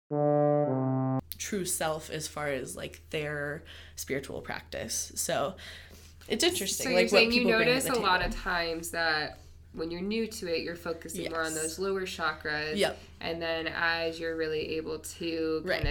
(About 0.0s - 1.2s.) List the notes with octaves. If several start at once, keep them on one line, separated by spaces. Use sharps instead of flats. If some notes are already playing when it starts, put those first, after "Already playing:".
D3
C3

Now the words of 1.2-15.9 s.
true self as far as like their spiritual practice so it's interesting So you're saying you people bring to notice a lot of times that when you're new to it, you're focusing more on those lower chakras. Yep. And then as you're really able to kind Right.